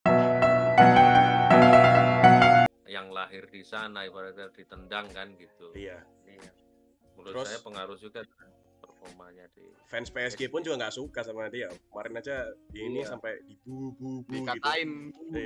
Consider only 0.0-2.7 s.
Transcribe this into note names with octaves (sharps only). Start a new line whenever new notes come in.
B2 F#3 E5
E5
B2 F#3 F#5
G5
G5
B2 F#3 E5
F5
E5
F5
E5
B2 F#3 F#5
F5